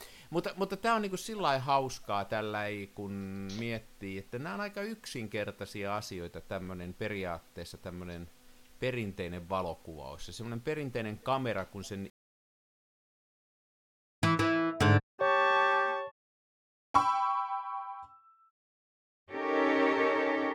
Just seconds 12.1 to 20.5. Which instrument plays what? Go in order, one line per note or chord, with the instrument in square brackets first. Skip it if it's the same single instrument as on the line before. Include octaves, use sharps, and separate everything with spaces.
[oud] E3
E3
G#2 D3
[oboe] G4 [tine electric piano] C#5 [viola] A5 C#6
[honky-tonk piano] G5 B5 C#6 E6
[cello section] C#4 D#4 G4 A4 A#4 C#5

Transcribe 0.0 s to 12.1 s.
Mutta, mutta tämä on niin sillä lailla hauskaa tällä kun miettii, että nämä on aika yksinkertaisia asioita, tämmöinen periaatteessa tämmöinen perinteinen valokuvaus. Ja semmoinen perinteinen kamera, kun sen